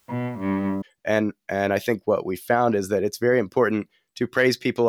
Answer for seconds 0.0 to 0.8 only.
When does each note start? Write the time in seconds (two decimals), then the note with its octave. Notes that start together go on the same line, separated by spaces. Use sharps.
0.09 B2
0.39 G2